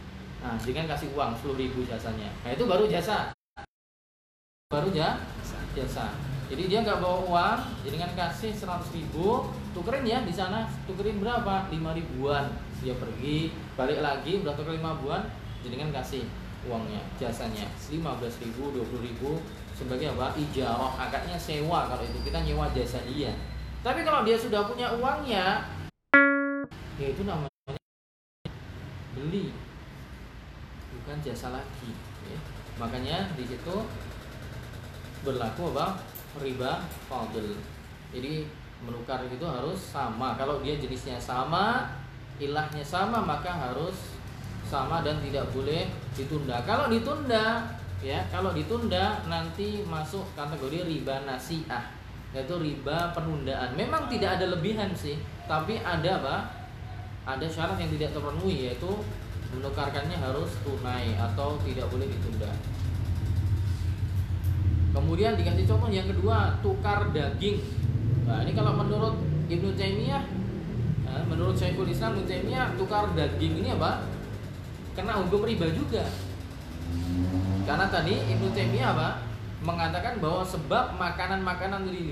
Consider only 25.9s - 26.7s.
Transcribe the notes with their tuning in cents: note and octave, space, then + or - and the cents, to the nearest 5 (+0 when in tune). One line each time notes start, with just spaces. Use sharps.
C#4 +15